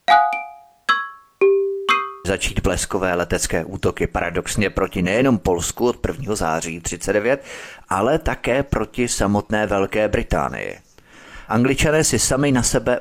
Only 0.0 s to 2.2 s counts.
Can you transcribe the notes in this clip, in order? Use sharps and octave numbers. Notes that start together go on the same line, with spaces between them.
F5 F#5 G#5 D#6 F#6
D7
C#6 E6 G#6
G4
C#6 D#6 E6 G6 C7 D#7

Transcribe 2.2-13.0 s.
začít bleskové letecké útoky paradoxně proti nejenom Polsku od 1. září 39, ale také proti samotné Velké Británii. Angličané si sami na sebe